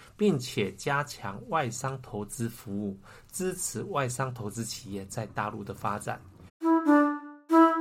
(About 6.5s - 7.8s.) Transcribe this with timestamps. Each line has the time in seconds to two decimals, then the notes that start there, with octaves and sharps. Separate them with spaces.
6.62 E4
6.85 D4
7.50 E4